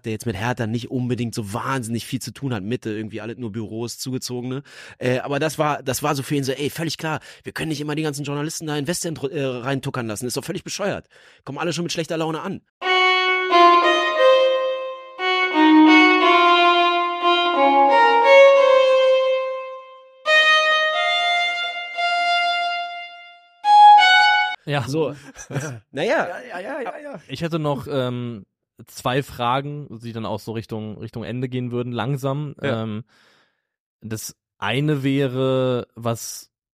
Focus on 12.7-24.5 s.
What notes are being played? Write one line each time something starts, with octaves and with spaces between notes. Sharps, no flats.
F#4
F4
D#5
C5
F#4
D#4
F#4
F4
F4
C#4
A#4
C#5
C5
D#5
F5
F5
G#5
F#5